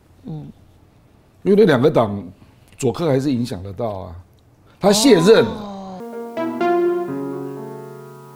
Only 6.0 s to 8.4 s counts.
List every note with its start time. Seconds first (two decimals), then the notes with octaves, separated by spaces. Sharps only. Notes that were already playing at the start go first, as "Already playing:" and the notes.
Already playing: A#3
6.13 A#3
6.37 B2 E4
6.60 F#3 F4
6.85 F#3
7.08 C#3
7.32 F#4
7.57 A3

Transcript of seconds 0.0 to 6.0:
嗯，因为那两个党，左克还是影响得到啊，他卸任。